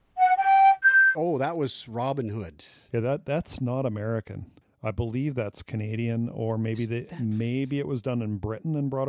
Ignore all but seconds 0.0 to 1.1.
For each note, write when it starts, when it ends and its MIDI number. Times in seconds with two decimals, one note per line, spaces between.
0.18 0.32 78
0.37 0.69 79
0.83 1.07 91